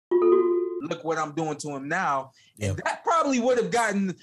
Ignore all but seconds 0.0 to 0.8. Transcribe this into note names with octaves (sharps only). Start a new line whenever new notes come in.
F4
A4
F#4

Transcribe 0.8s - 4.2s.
Look what I'm doing to him now. And that probably would have gotten